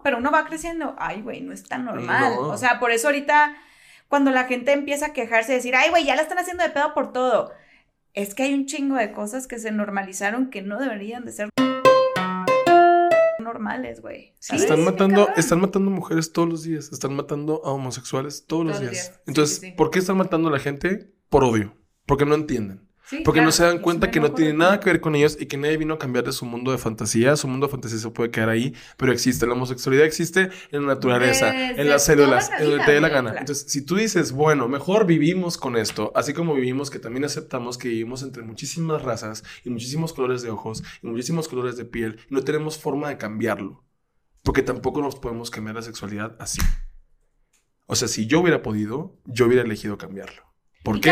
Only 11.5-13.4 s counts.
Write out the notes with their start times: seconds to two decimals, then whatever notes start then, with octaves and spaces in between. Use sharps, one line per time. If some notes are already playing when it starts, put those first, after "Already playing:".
11.58 C4
11.85 C5
12.16 F#3
12.47 C5
12.67 F4
13.11 E5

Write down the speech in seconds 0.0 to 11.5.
Pero uno va creciendo, ay, güey, no es tan normal. No. O sea, por eso ahorita, cuando la gente empieza a quejarse, decir, ay, güey, ya la están haciendo de pedo por todo. Es que hay un chingo de cosas que se normalizaron que no deberían de ser